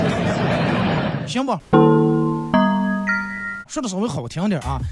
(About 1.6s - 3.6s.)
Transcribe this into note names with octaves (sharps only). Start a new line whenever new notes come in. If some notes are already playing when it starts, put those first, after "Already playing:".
D#3 A#3 E4 A4 A5 C6
G3 A#5 D#6 G#6
F6 A#6 B6